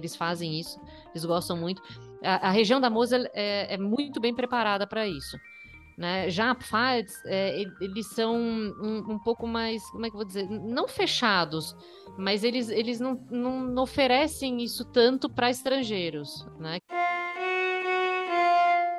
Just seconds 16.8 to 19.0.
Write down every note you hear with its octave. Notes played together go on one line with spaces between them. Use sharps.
F4
F#4
F#4
F4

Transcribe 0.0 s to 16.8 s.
Eles fazem isso, eles gostam muito. A, a região da Mosel é, é muito bem preparada para isso. Né? Já Pfalz, é, eles são um, um, pouco mais, como é que eu vou dizer, não fechados, mas eles, eles não, não, não oferecem isso tanto para estrangeiros, né?